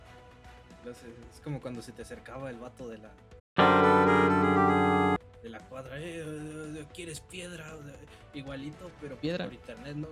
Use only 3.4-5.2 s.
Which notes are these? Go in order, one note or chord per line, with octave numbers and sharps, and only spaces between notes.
F#2 D3 G3 A#4 C5
A4 B4
G#4 A#4
A4
G#4
G4
G#4